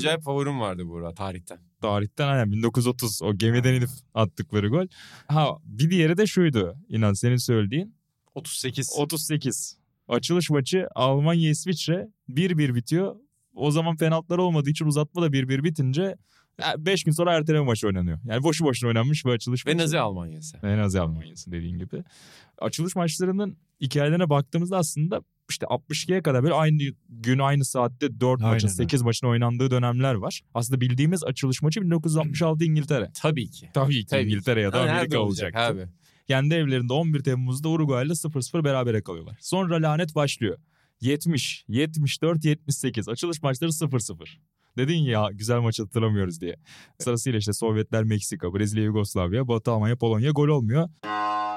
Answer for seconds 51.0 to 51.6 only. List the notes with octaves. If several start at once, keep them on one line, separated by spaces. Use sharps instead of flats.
G#2